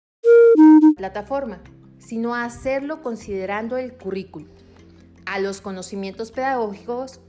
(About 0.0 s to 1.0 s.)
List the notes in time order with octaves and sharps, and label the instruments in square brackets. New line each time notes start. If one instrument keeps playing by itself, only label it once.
[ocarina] A#4
D#4
D#4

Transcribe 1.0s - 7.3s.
plataforma, sino a hacerlo considerando el currículum a los conocimientos pedagógicos